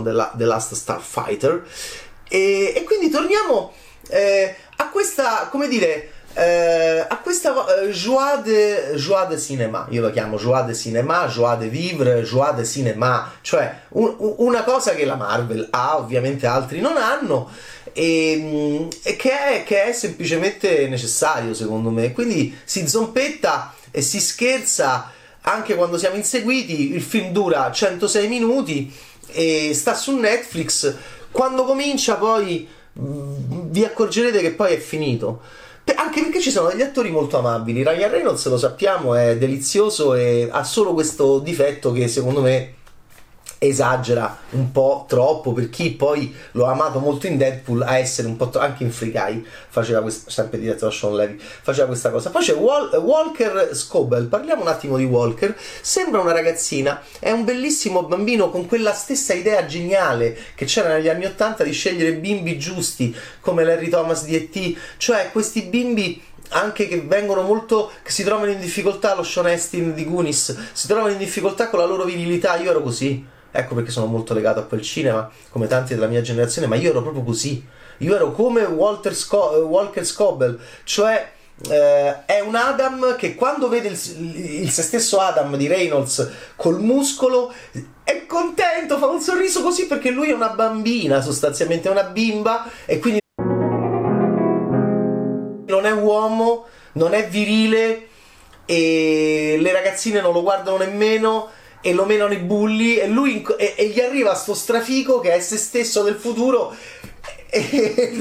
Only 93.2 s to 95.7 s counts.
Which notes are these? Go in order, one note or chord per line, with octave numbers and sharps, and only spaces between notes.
A#2 F#3 B3 C#4
C#4
C#4 D#4
F#4 G#4
F4 G4
F4 G4
C3 F3 G#3 B3 F#4 G#4
F4 G4
E4 F#4
C3 F3 G#3 C4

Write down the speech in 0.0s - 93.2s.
della The Last Starfighter. E, e quindi torniamo eh, a questa, come dire, eh, a questa eh, joie, de, joie de cinéma, io lo chiamo joie de cinéma, joie de vivre, joie de cinéma, cioè un, una cosa che la Marvel ha, ovviamente altri non hanno, e, mm, e che, è, che, è, semplicemente necessario secondo me. Quindi si zompetta e si scherza anche quando siamo inseguiti. Il film dura 106 minuti e sta su Netflix. Quando comincia poi mm, vi accorgerete che poi è finito. Anche perché ci sono degli attori molto amabili. Ryan Reynolds, lo sappiamo, è delizioso e ha solo questo difetto che secondo me esagera un po' troppo per chi poi l'ho amato molto in Deadpool a essere un po' troppo anche in Free Guy faceva questa sempre diretto da Sean Levy faceva questa cosa poi c'è Wal- Walker Scobell parliamo un attimo di Walker sembra una ragazzina è un bellissimo bambino con quella stessa idea geniale che c'era negli anni 80 di scegliere bimbi giusti come Larry Thomas di E.T. cioè questi bimbi anche che vengono molto che si trovano in difficoltà lo Sean Astin di Goonies si trovano in difficoltà con la loro virilità io ero così Ecco perché sono molto legato a quel cinema, come tanti della mia generazione, ma io ero proprio così. Io ero come Walter Sco- Walker Scobell, cioè eh, è un Adam che quando vede il, il se stesso Adam di Reynolds col muscolo è contento, fa un sorriso così perché lui è una bambina, sostanzialmente è una bimba e quindi